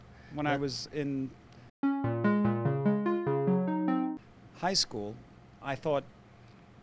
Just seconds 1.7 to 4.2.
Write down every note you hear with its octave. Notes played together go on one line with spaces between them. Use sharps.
C#4
A#2
G#3
A#2
C#3
G#3
F4
C#3
F#3
D#4
C4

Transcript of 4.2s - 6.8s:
high school, I thought